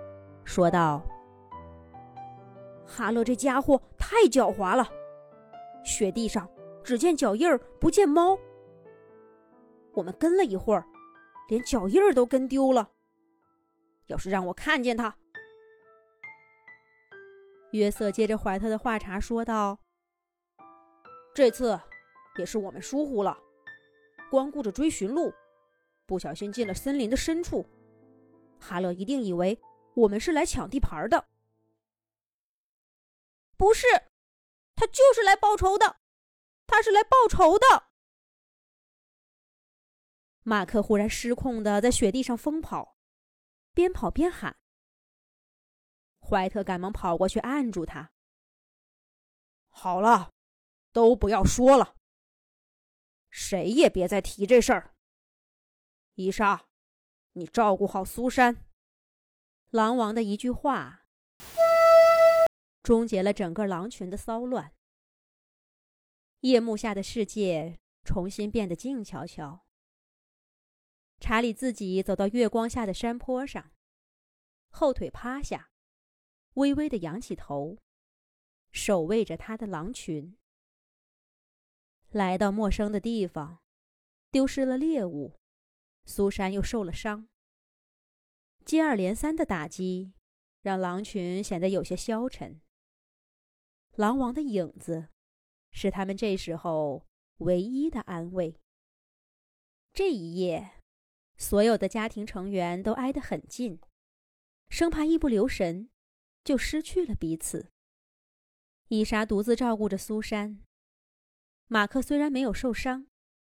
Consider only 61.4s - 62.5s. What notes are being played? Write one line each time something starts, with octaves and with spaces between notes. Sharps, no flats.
E5